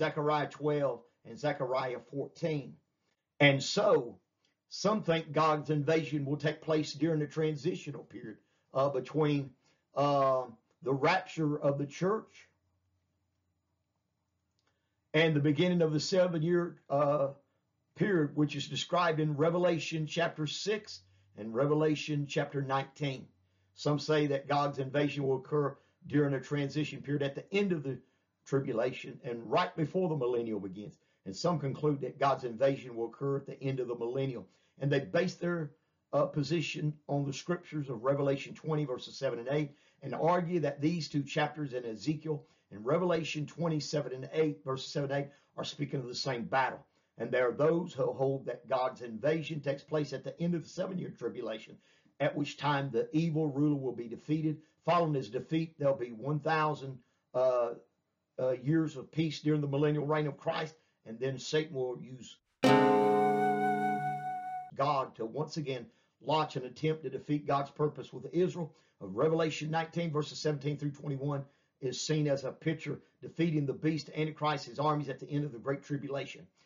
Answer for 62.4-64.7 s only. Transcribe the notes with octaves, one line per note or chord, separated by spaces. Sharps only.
D3 G#3 C4 F#5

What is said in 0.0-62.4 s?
Zechariah 12, and Zechariah 14. And so, some think Gog's invasion will take place during the transitional period uh, between uh, the rapture of the church and the beginning of the seven year uh, period, which is described in Revelation chapter 6 and Revelation chapter 19. Some say that Gog's invasion will occur during a transition period at the end of the tribulation and right before the millennial begins. And some conclude that Gog's invasion will occur at the end of the millennial. And they base their uh, position on the scriptures of Revelation 20, verses 7 and 8, and argue that these two chapters in Ezekiel and Revelation 27 and 8, verses 7 and 8, are speaking of the same battle. And there are those who hold that Gog's invasion takes place at the end of the seven year tribulation, at which time the evil ruler will be defeated. Following his defeat, there'll be 1,000 uh, uh, years of peace during the millennial reign of Christ. And then Satan will use